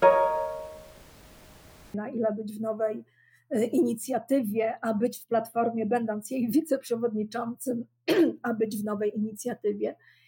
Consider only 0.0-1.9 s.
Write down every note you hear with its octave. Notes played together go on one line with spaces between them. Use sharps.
A#4 C#5 D#5 A#5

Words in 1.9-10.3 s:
na ile być w nowej y, inicjatywie, a być w platformie, będąc jej wiceprzewodniczącym, a być w nowej inicjatywie.